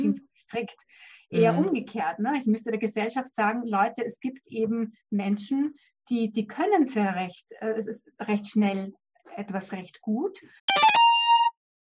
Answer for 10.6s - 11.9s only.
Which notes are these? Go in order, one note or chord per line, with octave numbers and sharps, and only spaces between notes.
G5
D5
A5
G#5
A#5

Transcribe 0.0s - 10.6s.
sind strikt. Eher mhm. umgekehrt. Ne? Ich müsste der Gesellschaft sagen, Leute, es gibt eben Menschen, die, die können sehr recht, äh, es ist recht schnell etwas recht gut